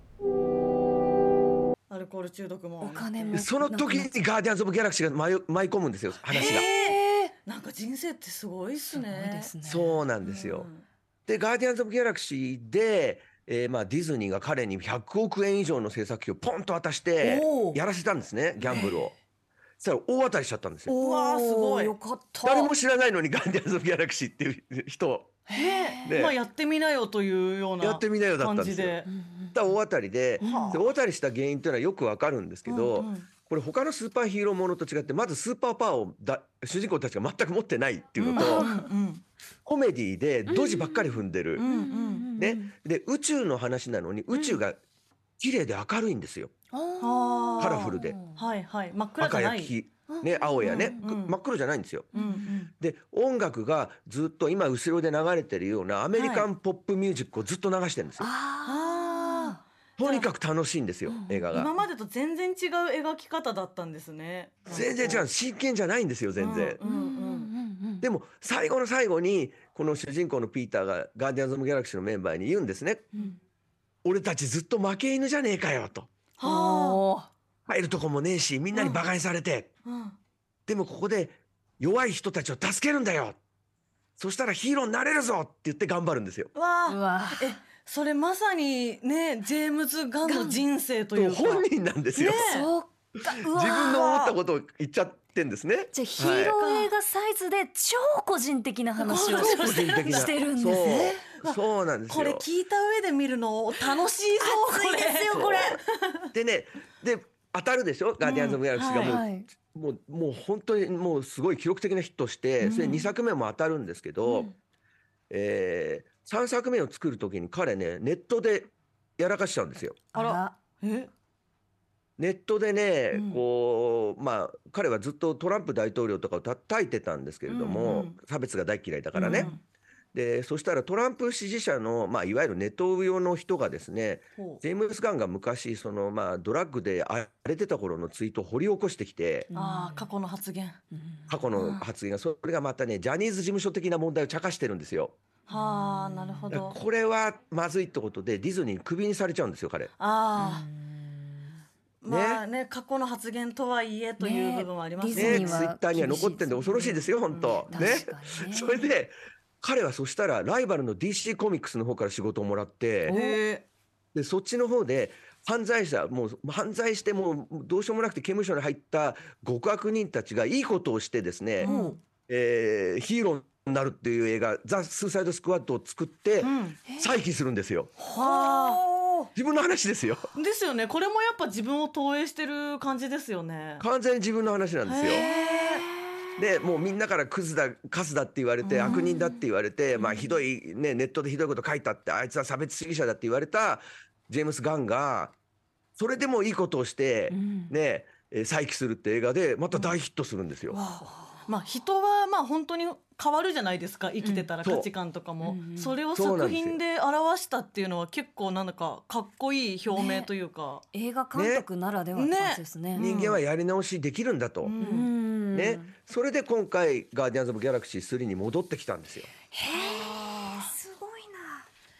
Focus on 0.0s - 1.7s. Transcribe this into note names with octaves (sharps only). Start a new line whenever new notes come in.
E2 C3 D#3 F#3 B3 G4